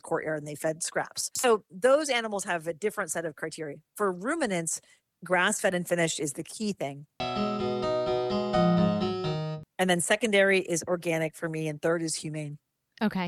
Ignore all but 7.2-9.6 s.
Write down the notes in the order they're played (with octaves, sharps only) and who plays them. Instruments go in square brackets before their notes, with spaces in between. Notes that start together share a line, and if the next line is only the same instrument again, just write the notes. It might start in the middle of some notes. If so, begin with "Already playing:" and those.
Already playing: [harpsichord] B2 C#5 E5
G#3
B2
D#4
B2
G#3
A#1 D#5 F#5
G#2
F#3
D#3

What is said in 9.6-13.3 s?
And then secondary is organic for me, and third is humane. Okay.